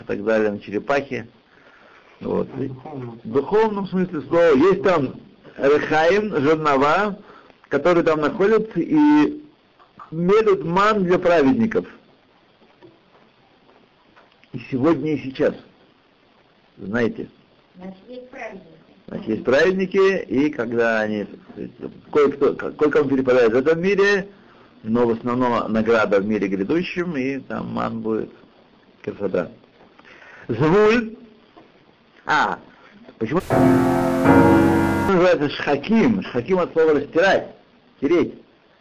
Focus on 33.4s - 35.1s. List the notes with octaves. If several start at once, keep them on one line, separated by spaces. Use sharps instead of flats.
D2 C3 F3
G#1 F#2 C#3 E3 A#4